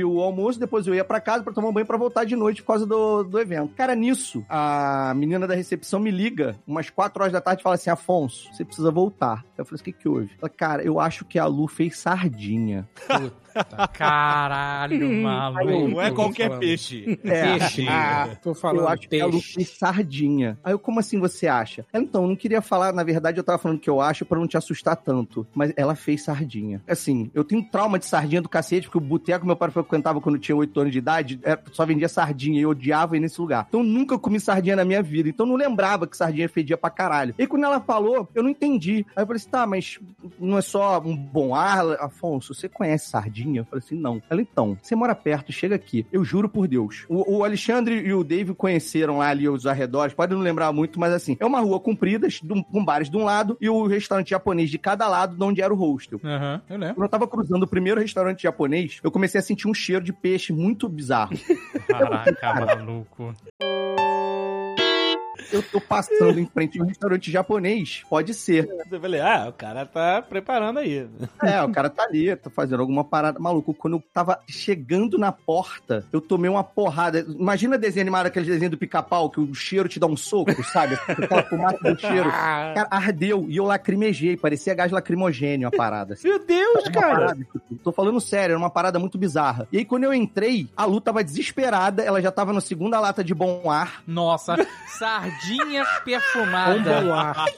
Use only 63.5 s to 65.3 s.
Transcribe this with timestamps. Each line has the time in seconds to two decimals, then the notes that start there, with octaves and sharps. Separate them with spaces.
63.61 G3 C#5
63.98 A5
64.79 E4 F#4 A#4